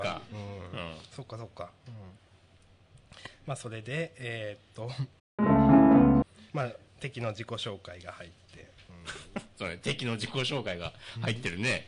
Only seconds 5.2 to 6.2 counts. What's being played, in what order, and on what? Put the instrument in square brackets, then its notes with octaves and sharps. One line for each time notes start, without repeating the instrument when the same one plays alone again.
[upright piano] G#3
[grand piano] C#2 [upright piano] A3
[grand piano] C#3 E3
[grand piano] C#2 [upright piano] B3